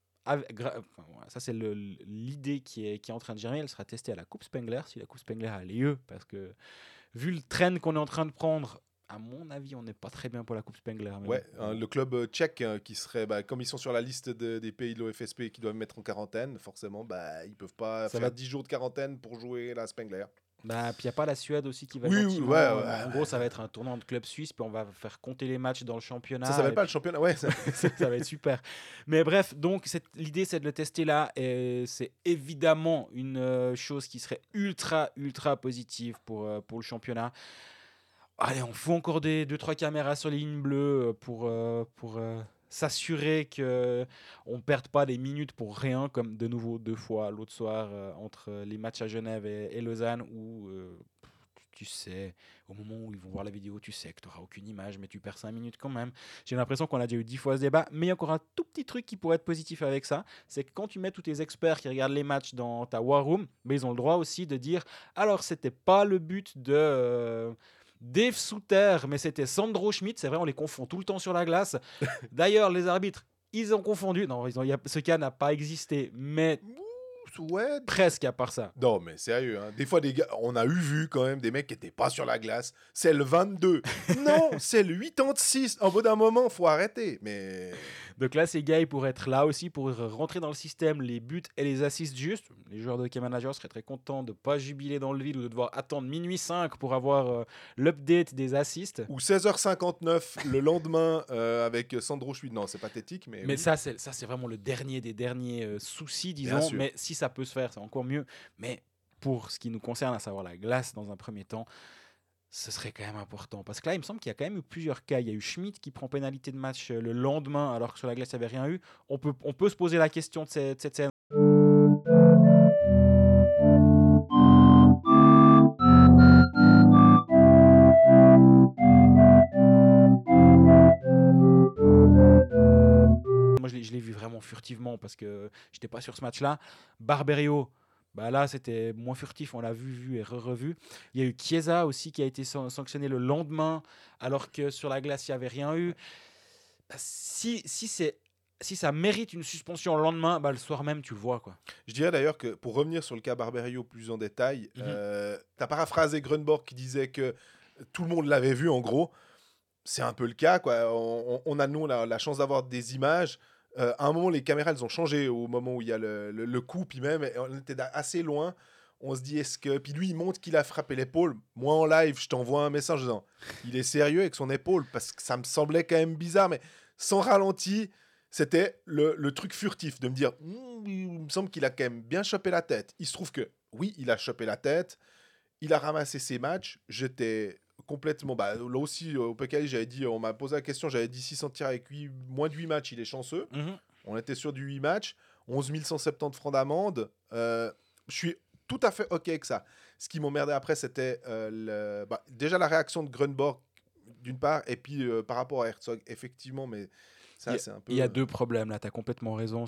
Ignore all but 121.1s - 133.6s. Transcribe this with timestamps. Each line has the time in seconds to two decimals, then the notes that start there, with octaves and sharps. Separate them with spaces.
121.32 D3 G3 D4 A4
122.07 D3 F3 A3 B4
122.45 D5
122.82 E2 B2 G3
123.56 F2 D3 A3 D4
124.31 F2 C3 G3 B3 D4 C6
125.06 D3 A3 C4 E4 D6
125.80 E2 C3 F3 B3 E6
126.18 F6
126.55 A2 E3 G3 B3 D4 F6
126.92 D6
127.30 F2 C3 G3 C4 E4 E5
128.05 C3 G3 C4 E4
128.79 F2 C3 G3 B3 F5
129.16 E5
129.53 B2 G3 C4 D5
130.28 F2 C3 F3 C4 E4 F5
130.66 E5
131.03 C3 F3 C4 C5
131.41 G4
131.78 E2 B2 G3 D4 A4
132.15 C5
132.52 E2 B2 A3 B4
133.27 B2 G4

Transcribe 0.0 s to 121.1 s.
avec- gra- enfin, voilà, ça c'est l'idée qui est, qui est en train de germer elle sera testée à la Coupe Spengler si la Coupe Spengler a lieu parce que vu le train qu'on est en train de prendre à mon avis on n'est pas très bien pour la Coupe Spengler mais Ouais, bon. hein, le club euh, tchèque euh, qui serait, bah, comme ils sont sur la liste de- des pays de l'OFSP qui doivent mettre en quarantaine, forcément, bah, ils peuvent pas Ça faire va- 10 jours de quarantaine pour jouer la Spengler. Bah, puis il n'y a pas la Suède aussi qui va Oui, oui, ouais, euh, ouais, En gros, ça va être un tournant de club suisse, puis on va faire compter les matchs dans le championnat. ça s'appelle et pas le championnat, ouais. ça- va être super. Mais bref, donc cette- l'idée c'est de le tester là, et c'est évidemment une euh, chose qui serait ultra, ultra positive pour, euh, pour le championnat. Allez, on fout encore des 2-3 caméras sur les lignes bleues euh, pour, euh, pour euh, s'assurer que on perde pas des minutes pour rien, comme de nouveau deux fois l'autre soir entre les matchs à Genève et, Lausanne, où tu sais, au moment où ils vont voir la vidéo, tu sais que tu n'auras aucune image, mais tu perds 5 minutes quand même. J'ai l'impression qu'on a déjà eu 10 fois ce débat, mais il y a encore un tout petit truc qui pourrait être positif avec ça, c'est que quand tu mets tous tes experts qui regardent les matchs dans ta war room, mais ils ont le droit aussi de dire, alors c'était pas le but de... Dave Souter, mais c'était Sandro Schmidt. C'est vrai, on les confond tout le temps sur la glace. D'ailleurs, les arbitres, ils ont confondu. Non, ils ont, y a- ce cas n'a pas existé, mais Ouais. presque à part ça. Non, mais sérieux, hein. des fois, des gars, on a eu vu quand même des mecs qui étaient pas sur la glace. C'est le 22. non, c'est le 86. Au bout d'un moment, faut arrêter. Mais Donc là, ces gars, ils pourraient être là aussi pour rentrer dans le système les buts et les assists justes. Les joueurs de K Manager seraient très contents de pas jubiler dans le vide ou de devoir attendre minuit 5 pour avoir euh, l'update des assists. ou 16h59 le lendemain euh, avec Sandro Schmidt. Non, c'est pathétique, mais. Mais oui. ça, c'est vraiment le dernier des derniers euh, soucis, disons. Mais si ça peut se faire, c'est encore mieux. Mais pour ce qui nous concerne, à savoir la glace dans un premier temps, ce serait quand même important. Parce que là, il me semble qu'il y a quand même eu plusieurs cas. Il y a eu Schmidt qui prend pénalité de match euh, le lendemain, alors que sur la glace, il n'y avait rien eu. On peut, on peut se poser la question de cette, scène.